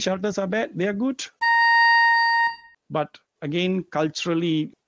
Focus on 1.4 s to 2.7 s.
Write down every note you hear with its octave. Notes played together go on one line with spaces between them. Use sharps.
A#5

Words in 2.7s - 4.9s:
but again, culturally,